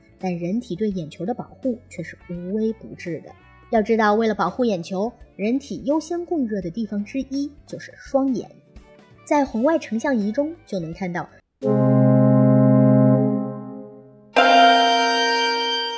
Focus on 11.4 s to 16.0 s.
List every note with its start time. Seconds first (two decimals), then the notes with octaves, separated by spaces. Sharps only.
11.64 C3 G#3 C4
14.36 C4 A#4 F5 G6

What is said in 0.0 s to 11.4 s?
但人体对眼球的保护却是无微不至的。要知道，为了保护眼球，人体优先供热的地方之一就是双眼。在红外成像仪中就能看到。